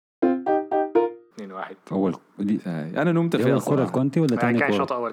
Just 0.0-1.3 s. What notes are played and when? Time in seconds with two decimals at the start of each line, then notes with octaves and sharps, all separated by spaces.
0.22 C4 F4
0.46 D#4 G4
0.71 D#4 G4
0.95 F4 A#4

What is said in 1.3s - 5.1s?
2-1 أول دي هاي. أنا نمت دي فيها اول كره صراحة الكونتي ولا آه، ثاني كان الشوط كره؟ الأول